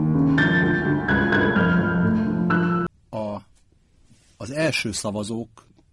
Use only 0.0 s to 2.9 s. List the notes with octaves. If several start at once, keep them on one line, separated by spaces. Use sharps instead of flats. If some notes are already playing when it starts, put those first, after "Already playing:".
Already playing: D#2
C#3
F3 G6 A6
D2
D2
C#2 F#6 G#6
C#2 F#6 G#6
F2 F6 G6
F2
A2
F3
F3 E6 F#6